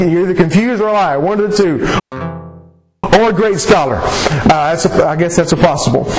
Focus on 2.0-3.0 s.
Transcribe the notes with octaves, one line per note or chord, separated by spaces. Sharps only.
F2 C3 E3